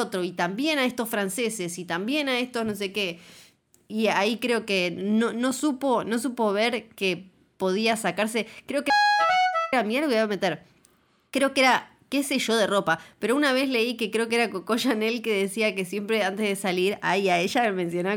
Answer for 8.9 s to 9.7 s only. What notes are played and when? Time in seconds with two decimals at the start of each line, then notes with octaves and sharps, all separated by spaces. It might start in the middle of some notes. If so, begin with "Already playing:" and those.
Already playing: G#5
9.19 E5
9.29 F#5
9.54 E5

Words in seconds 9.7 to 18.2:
era mía lo que iba a meter, creo que era qué sé yo de ropa, pero una vez leí que creo que era Coco Chanel que decía que siempre antes de salir, ay, a ella me mencionaba